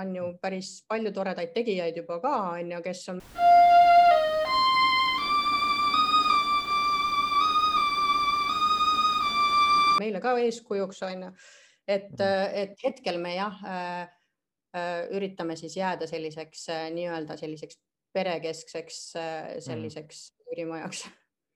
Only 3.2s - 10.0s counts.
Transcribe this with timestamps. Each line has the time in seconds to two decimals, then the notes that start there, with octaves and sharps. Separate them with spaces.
3.38 F5
4.11 D#5
4.48 C6
5.21 D6
5.94 D#6
6.30 D6
6.68 D6
7.41 D#6
7.77 D6
8.50 D#6
9.23 D6